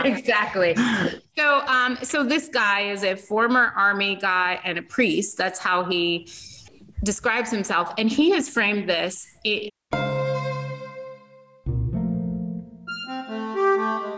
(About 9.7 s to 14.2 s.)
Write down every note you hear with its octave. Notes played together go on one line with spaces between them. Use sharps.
C#3 G#3 C5 F5
C2 A#2
F3 A3 A#3
F6
C4
A3
G4
A3
G#3